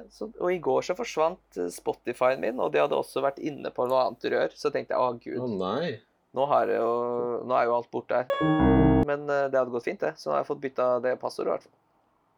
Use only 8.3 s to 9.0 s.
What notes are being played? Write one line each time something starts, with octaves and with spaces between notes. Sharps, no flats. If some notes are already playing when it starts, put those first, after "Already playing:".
Already playing: C#5
D#3
C2
D#3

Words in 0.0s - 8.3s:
Så, og i går så forsvant eh, Spotify-en min, og de hadde også vært inne på noe annet rør. Så tenkte jeg å gud, oh, nå, har jeg jo, nå er jo alt borte her.